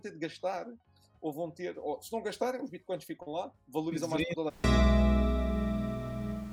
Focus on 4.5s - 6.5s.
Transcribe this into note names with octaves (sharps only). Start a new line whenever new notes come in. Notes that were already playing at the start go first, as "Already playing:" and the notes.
B1 G#3 E5 D6 A#6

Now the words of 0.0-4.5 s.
ter de gastar ou vão ter, ou, se não gastarem, os bitcoins ficam lá, valorizam mais para toda